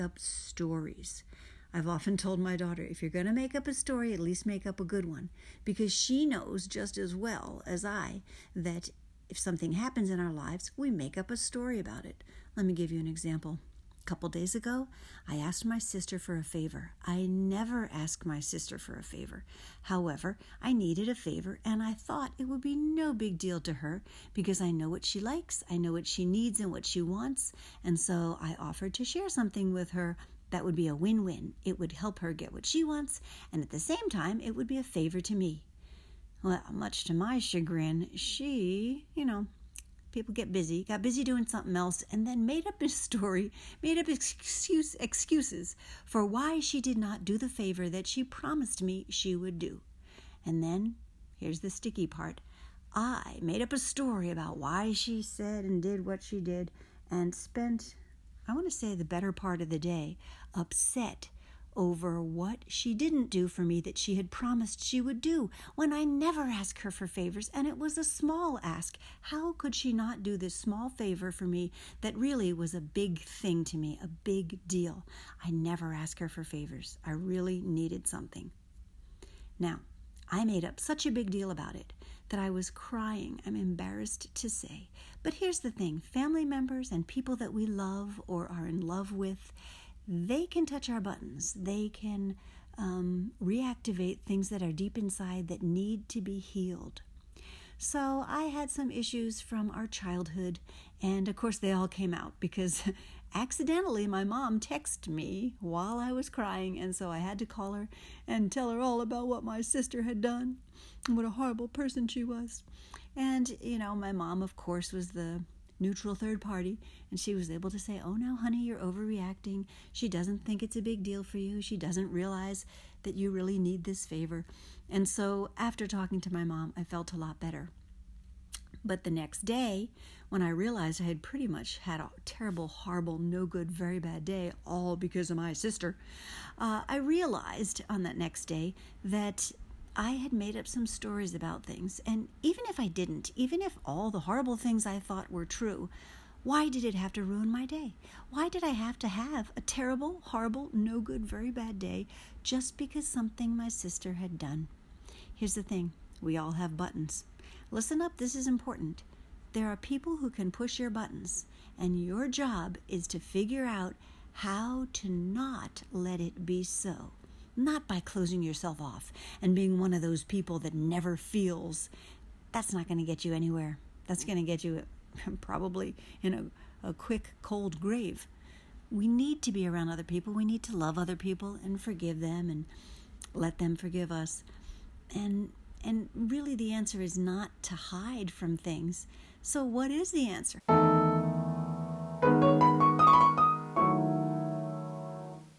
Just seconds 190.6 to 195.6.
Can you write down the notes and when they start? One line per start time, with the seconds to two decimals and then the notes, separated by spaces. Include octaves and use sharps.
190.68 E2 D#3 A3 D#4 A4
192.22 D#3 G#3 B3 B4
192.42 C#5
192.61 B5
192.80 C#6
192.99 D#6
193.07 C#6
193.13 B5
193.21 C#6
193.38 D#6
193.76 D#3 F#3 A3 E4 C#6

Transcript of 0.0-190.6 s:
up stories. I've often told my daughter, if you're going to make up a story, at least make up a good one, because she knows just as well as I that if something happens in our lives, we make up a story about it. Let me give you an example. A couple days ago, I asked my sister for a favor. I never ask my sister for a favor. However, I needed a favor and I thought it would be no big deal to her because I know what she likes, I know what she needs and what she wants, and so I offered to share something with her that would be a win win. It would help her get what she wants, and at the same time, it would be a favor to me. Well, much to my chagrin, she, you know, people get busy, got busy doing something else, and then made up a story, made up excuse, excuses for why she did not do the favor that she promised me she would do. And then, here's the sticky part I made up a story about why she said and did what she did, and spent, I want to say, the better part of the day upset over what she didn't do for me that she had promised she would do when I never ask her for favors and it was a small ask. How could she not do this small favor for me that really was a big thing to me, a big deal? I never ask her for favors. I really needed something. Now, I made up such a big deal about it that I was crying. I'm embarrassed to say. But here's the thing family members and people that we love or are in love with, they can touch our buttons. They can um, reactivate things that are deep inside that need to be healed. So I had some issues from our childhood, and of course, they all came out because accidentally my mom texted me while I was crying, and so I had to call her and tell her all about what my sister had done and what a horrible person she was. And, you know, my mom, of course, was the neutral third party, and she was able to say, Oh, now, honey, you're overreacting. She doesn't think it's a big deal for you. She doesn't realize that you really need this favor. And so, after talking to my mom, I felt a lot better. But the next day, when I realized I had pretty much had a terrible, horrible, no good, very bad day, all because of my sister, uh, I realized on that next day that I had made up some stories about things, and even if I didn't, even if all the horrible things I thought were true, why did it have to ruin my day? Why did I have to have a terrible, horrible, no good, very bad day just because something my sister had done? Here's the thing we all have buttons. Listen up, this is important. There are people who can push your buttons, and your job is to figure out how to not let it be so not by closing yourself off and being one of those people that never feels. That's not going to get you anywhere. That's going to get you probably in a, a quick, cold grave. We need to be around other people. We need to love other people and forgive them and let them forgive us. And and really the answer is not to hide from things. So what is the answer?